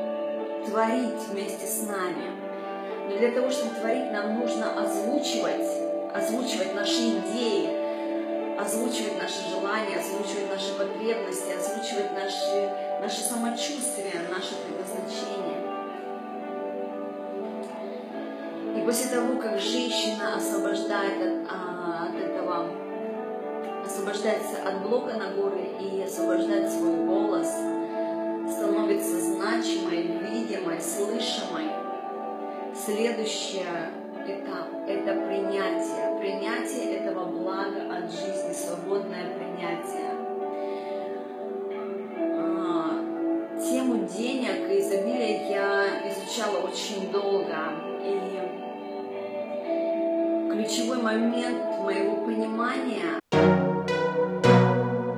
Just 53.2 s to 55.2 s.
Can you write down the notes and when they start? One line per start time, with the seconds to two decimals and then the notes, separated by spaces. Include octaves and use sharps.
53.32 F#2 D#3 F#3 A#4
53.88 B4
54.44 B2 F#3 A#3 B4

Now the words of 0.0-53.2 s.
творить вместе с нами. Но для того, чтобы творить, нам нужно озвучивать, озвучивать наши идеи, озвучивать наши желания, озвучивать наши потребности, озвучивать наши, наше самочувствие, наше предназначение. И после того, как женщина освобождает от, этого, освобождается от блока на горы и освобождает свой голос, становится значимой, видимой, слышимой, следующий этап– это принятие. Принятие этого блага от жизни, свободное принятие. А, тему денег и изобилия я изучала очень долго. Ключевой момент моего понимания